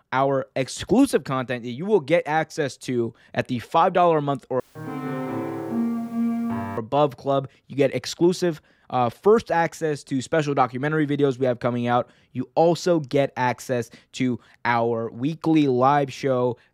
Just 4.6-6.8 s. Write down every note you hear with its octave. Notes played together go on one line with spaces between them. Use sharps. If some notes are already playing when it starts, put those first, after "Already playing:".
D#3
D3 C4
D3
C3
A2
A#3
A#3
G2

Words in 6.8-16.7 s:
above club. You get exclusive uh, first access to special documentary videos we have coming out. You also get access to our weekly live show